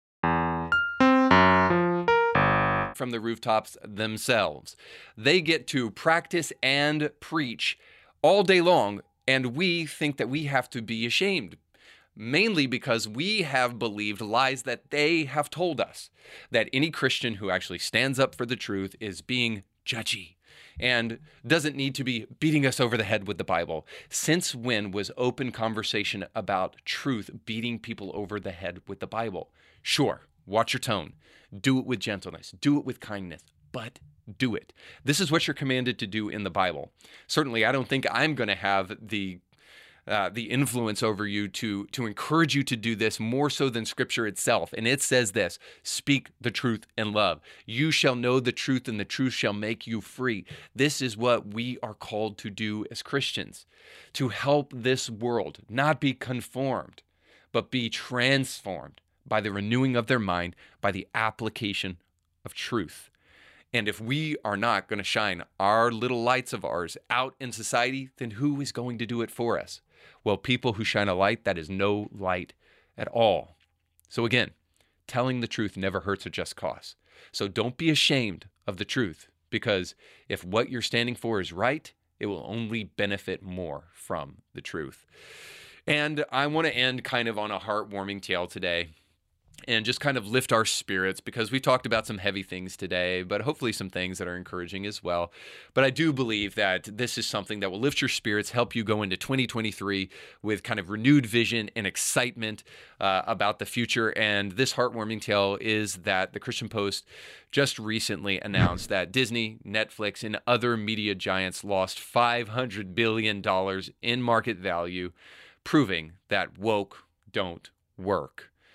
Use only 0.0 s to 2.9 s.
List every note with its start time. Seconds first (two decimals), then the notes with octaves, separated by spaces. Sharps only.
0.23 E2
0.72 F6
1.00 C4
1.31 F#2
1.70 F3
2.08 A#4
2.35 G1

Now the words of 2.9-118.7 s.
from the rooftops themselves. They get to practice and preach all day long, and we think that we have to be ashamed. Mainly because we have believed lies that they have told us. That any Christian who actually stands up for the truth is being judgy and doesn't need to be beating us over the head with the Bible. Since when was open conversation about truth beating people over the head with the Bible? Sure, Watch your tone. Do it with gentleness. Do it with kindness. But do it. This is what you're commanded to do in the Bible. Certainly, I don't think I'm going to have the uh, the influence over you to to encourage you to do this more so than scripture itself. And it says this speak the truth in love. You shall know the truth and the truth shall make you free. This is what we are called to do as christians to help this world not be conformed but be transformed by the renewing of their mind by the application of truth. And if we are not going to shine our little lights of ours out in society, then who is going to do it for us? Well, people who shine a light that is no light at all. So again, telling the truth never hurts a just cause. So don't be ashamed of the truth because if what you're standing for is right, it will only benefit more from the truth. And I want to end kind of on a heartwarming tale today and just kind of lift our spirits because we talked about some heavy things today, but hopefully some things that are encouraging as well. But I do believe that this is something that will lift your spirits, help you go into 2023 with kind of renewed vision and excitement uh, about the future. And this heartwarming tale is that the Christian Post just recently announced that Disney, Netflix, and other media giants lost $500 billion in market value, proving that woke don't work.